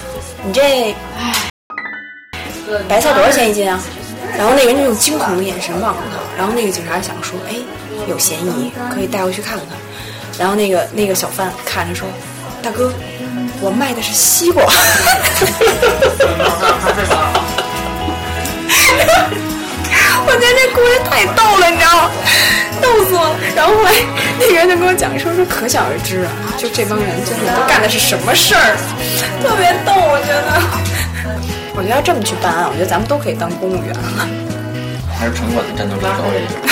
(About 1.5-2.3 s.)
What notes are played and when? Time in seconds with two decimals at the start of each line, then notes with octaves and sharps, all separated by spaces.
1.70 D#6
1.78 B6
1.85 A6
1.93 F#6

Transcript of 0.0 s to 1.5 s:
你这